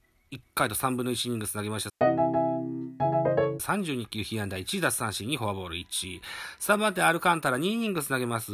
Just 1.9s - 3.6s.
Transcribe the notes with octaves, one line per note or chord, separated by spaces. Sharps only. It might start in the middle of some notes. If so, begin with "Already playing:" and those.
C3 E3 D#5 F#5
E5 G#5
E5 G#5
C#3 E3 E5 G#5
E5 G#5
C5 D#5
A4 C#5